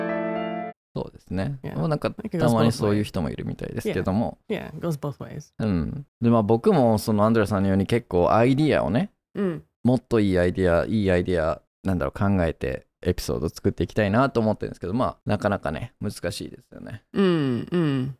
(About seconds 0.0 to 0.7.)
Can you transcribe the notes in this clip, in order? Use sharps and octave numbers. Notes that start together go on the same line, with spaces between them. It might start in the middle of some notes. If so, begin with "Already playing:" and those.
Already playing: F3 A3 E4 A4 D5
E5
F5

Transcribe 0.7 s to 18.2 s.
そうですね。Yeah. もうなんかたまにそういう.人もいるみたいですけども、Yeah, it goes both ways. うん。で、まあ僕もそのアンドレさんのように結構アイディアをね、Mm. もっといいアイディア、いいアイディア、なんだろう、考えてエピソード作っていきたいなと思ってるんですけど、まあ、なかなかね、難しいですよね。Mm, mm.